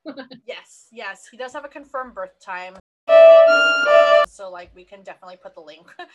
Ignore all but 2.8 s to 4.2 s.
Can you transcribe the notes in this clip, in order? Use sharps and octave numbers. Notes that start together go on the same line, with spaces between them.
D5 E5
F6
D5 E5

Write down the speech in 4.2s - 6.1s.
So like we can definitely put the link